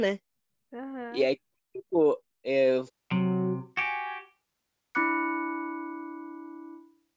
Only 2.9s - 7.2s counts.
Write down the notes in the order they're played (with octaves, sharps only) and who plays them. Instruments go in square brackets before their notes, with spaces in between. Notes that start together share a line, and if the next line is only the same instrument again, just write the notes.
[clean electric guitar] C3 [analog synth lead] F#3
[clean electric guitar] F#4 G4 [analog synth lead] G#5
[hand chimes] D4 E4 B5 D6 F#6 C#7